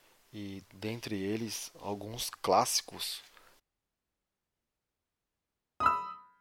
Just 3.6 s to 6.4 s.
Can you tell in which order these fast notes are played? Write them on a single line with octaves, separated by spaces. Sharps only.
D#6 B5 E6